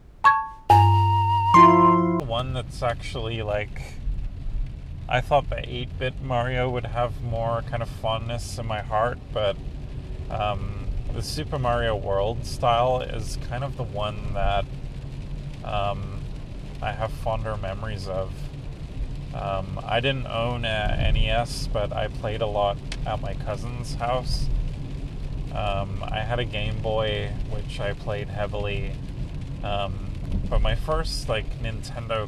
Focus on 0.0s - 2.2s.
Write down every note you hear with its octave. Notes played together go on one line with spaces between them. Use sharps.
A5 C#6 G#6
G2 A#5
F3 E4 F4 C6